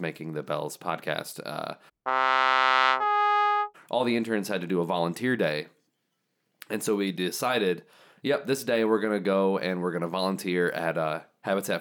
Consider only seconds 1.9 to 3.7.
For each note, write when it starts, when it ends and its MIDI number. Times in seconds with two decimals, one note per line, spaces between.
2.08 2.95 48
3.01 3.62 68